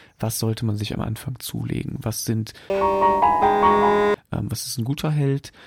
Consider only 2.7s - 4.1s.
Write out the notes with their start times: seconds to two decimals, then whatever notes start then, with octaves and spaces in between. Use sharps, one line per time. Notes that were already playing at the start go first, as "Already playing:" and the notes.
Already playing: G3
2.81 A#5 C#6
3.01 A#5 C#6
3.22 G#5 B5
3.42 G#3 G5 A#5
3.63 A#5 C#6
3.83 G#5 B5